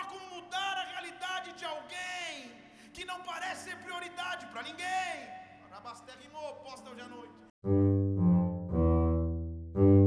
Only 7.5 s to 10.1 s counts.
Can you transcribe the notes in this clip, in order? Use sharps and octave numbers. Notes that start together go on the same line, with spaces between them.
G2
F2
E2
G2